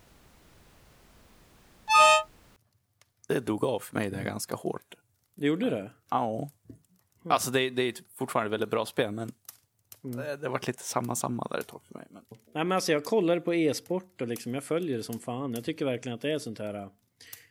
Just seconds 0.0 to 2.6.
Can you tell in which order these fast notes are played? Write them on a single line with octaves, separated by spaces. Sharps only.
A5 D#6 D#5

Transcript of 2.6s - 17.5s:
Det dog av för mig det är ganska hårt. Det gjorde det? Ja. Alltså det, det är fortfarande väldigt bra spel, men det, det har varit lite samma samma där ett tag för mig. Men... Nej men alltså jag kollade på e-sport och liksom jag följer det som fan. Jag tycker verkligen att det är sånt här...